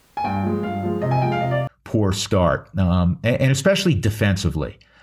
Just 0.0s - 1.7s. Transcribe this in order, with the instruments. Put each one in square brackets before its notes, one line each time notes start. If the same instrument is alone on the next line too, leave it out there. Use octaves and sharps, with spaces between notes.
[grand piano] G#5
G2 G5
F3 G#3
G2 F5
F3 G#3
C3 D#5
G#5
F3 G#3 G5
F5
C3 D#5
D5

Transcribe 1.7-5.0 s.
poor start, um, and, and especially defensively.